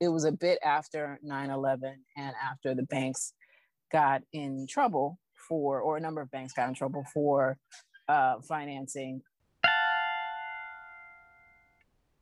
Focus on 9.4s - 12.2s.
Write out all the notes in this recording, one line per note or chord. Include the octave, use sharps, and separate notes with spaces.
F5 F#5 A5